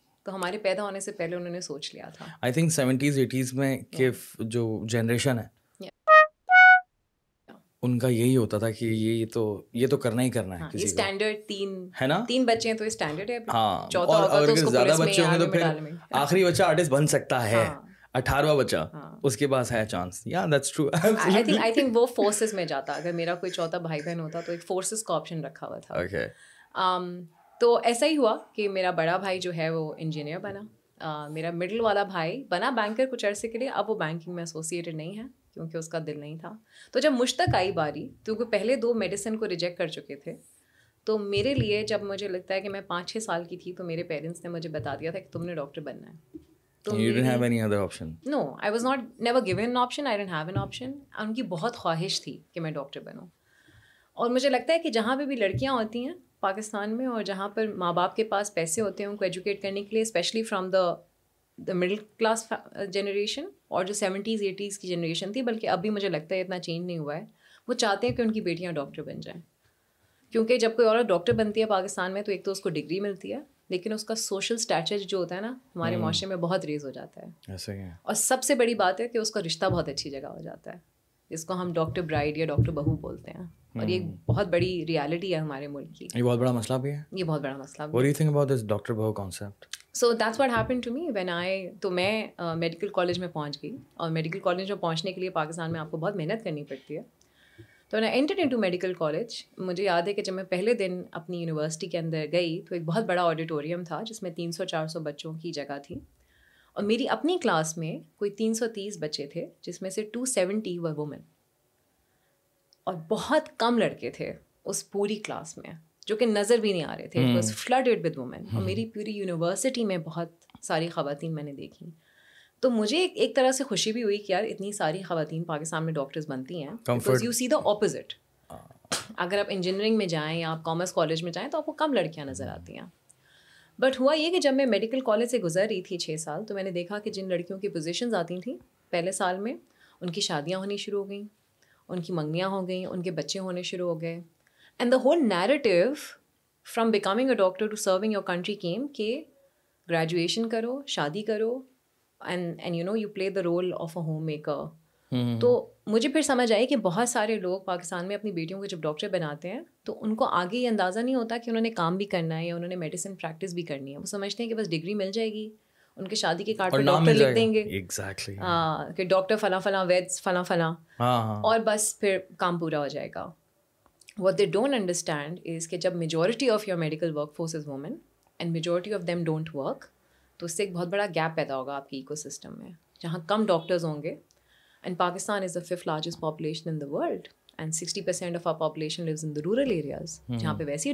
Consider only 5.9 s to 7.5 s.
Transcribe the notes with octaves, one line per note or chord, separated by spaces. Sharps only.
D#5
F#5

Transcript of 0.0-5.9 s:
تو ہمارے پیدا ہونے سے پہلے انہوں نے سوچ لیا تھا۔ آئی تھنک سیونٹیز ایٹیز میں کہ جو جنریشن ہے